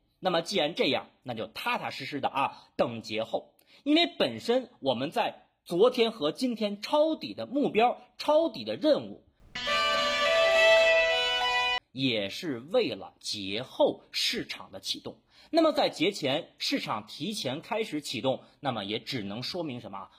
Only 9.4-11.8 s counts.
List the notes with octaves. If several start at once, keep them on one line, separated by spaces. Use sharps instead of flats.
B3
A3 D5
B3 D5
B4 E5
A4
G4
A4 E5
C5
B4
F#5
B5